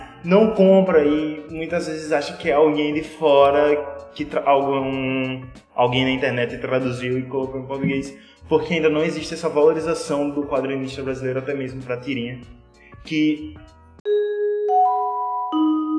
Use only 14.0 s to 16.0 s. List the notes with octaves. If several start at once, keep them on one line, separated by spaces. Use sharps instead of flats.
G#4
F#5
B5
D#4